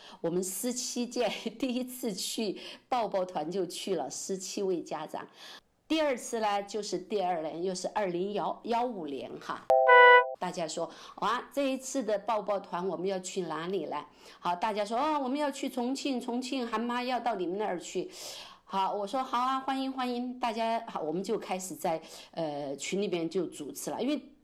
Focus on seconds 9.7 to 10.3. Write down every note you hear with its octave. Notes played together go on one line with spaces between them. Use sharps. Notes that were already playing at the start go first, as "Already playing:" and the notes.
Already playing: C5 E5 G5
B4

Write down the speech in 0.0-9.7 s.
我们十七届 第一次去抱抱团就去了十七位家长。第二次呢，就是第二年，又是二零幺幺五年哈。